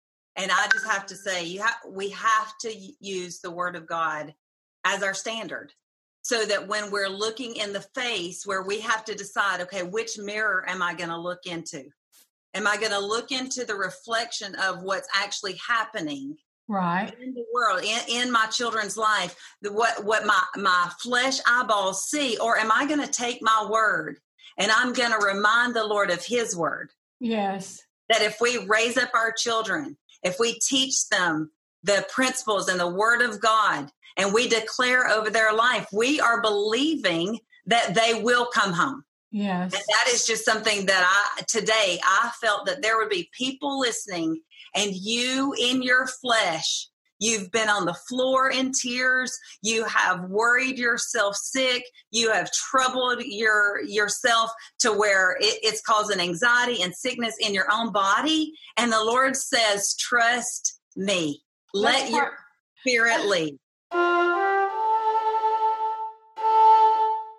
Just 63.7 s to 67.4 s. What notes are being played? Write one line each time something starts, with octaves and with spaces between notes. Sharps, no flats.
F4
G4
A4
A4